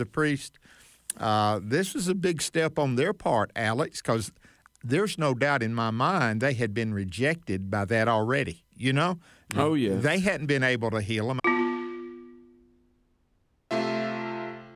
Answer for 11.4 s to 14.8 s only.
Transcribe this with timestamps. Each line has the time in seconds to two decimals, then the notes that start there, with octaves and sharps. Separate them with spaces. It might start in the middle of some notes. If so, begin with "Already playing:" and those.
11.44 B3 F4
13.71 C3 A3 F4 E5